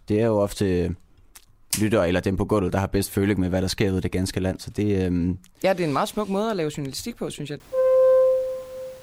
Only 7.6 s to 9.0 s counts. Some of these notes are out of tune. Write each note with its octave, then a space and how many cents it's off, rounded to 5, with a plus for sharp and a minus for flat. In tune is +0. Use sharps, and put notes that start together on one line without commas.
C5 -15
C5 -15